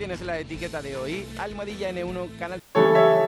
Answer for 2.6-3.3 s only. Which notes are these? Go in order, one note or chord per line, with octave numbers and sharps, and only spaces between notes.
C#3 E3 G3 A4 C#5
C#5 E5